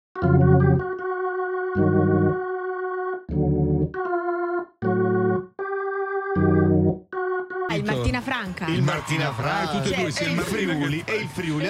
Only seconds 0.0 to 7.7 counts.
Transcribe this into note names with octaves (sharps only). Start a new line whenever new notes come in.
F#4
F2 C#3 F#3 F4
F#4
G4
F#4
F#4
G2 D#3 F#3
D#2 D3 F#3
F#4
F4
A2 F#3 F#4
G4
F#2 D#3 F#3
F#4
F#4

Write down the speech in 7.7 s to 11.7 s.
Ah, il Martina Franca. il Martina Franca tutte e due, e il il Martina Friuli e il Friuli e